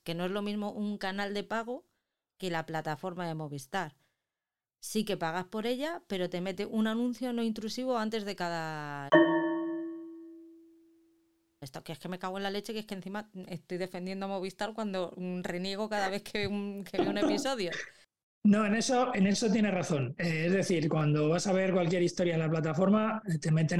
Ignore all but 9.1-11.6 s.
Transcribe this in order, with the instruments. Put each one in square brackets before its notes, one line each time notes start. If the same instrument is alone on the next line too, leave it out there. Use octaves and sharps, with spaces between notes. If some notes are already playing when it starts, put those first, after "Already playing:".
[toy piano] E4 D#5 C#6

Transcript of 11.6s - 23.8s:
esto, que es que me cago en la leche, que es que encima estoy defendiendo a Movistar cuando reniego cada vez que, veo un episodio. No, en eso, en eso tiene razón. Eh, es decir, cuando vas a ver cualquier historia en la plataforma, eh, te meten